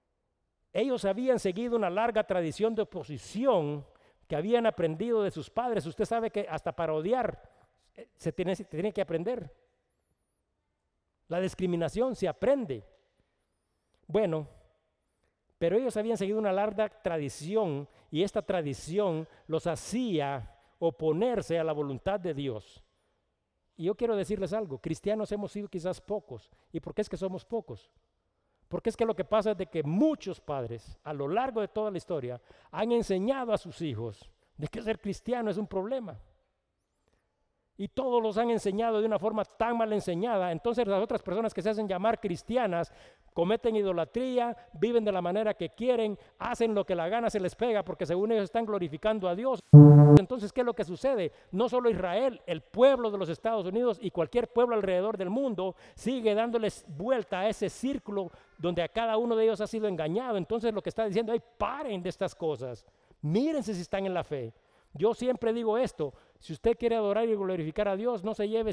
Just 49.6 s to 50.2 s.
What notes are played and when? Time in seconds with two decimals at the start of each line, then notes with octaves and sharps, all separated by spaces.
49.73 D3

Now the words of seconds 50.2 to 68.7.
Entonces, ¿qué es lo que sucede? No solo Israel, el pueblo de los Estados Unidos y cualquier pueblo alrededor del mundo sigue dándoles vuelta a ese círculo donde a cada uno de ellos ha sido engañado. Entonces, lo que está diciendo, es paren de estas cosas, mírense si están en la fe. Yo siempre digo esto, si usted quiere adorar y glorificar a Dios, no se lleve